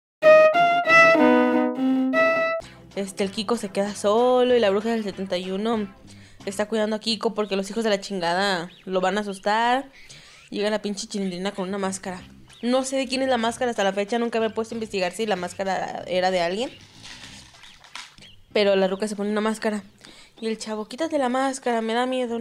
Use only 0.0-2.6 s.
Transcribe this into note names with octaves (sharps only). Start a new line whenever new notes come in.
D#5
F5
E5
B3 D#4
C4
E5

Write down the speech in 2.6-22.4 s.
Este, el Kiko se queda solo y la bruja del 71 está cuidando a Kiko porque los hijos de la chingada lo van a asustar. Llega la pinche chilindrina con una máscara. No sé de quién es la máscara hasta la fecha, nunca me he puesto a investigar si la máscara era de alguien. Pero la ruca se pone una máscara. Y el chavo, quítate la máscara, me da miedo.